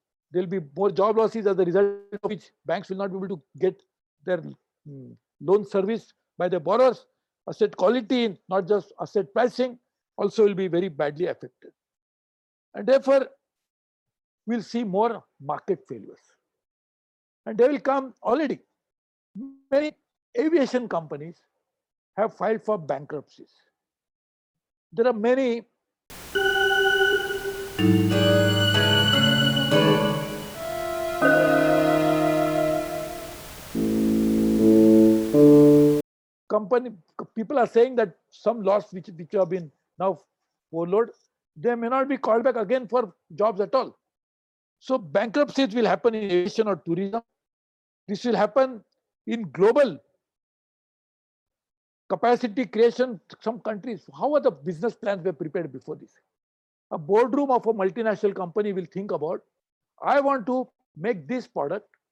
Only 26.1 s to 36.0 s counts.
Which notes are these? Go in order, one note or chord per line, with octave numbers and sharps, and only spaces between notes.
G4 F#6
G#2 F#3 D#4 E4 A4
D#3 G#4 D5 F#6
C#3 E3 D#4 A5 G#6
A#2 C#3 A3 C#4
D#3 G#3 D4 A4 B4 C#5
F4 E5
D#3 C#4 C5 D#5
A1
A2
D3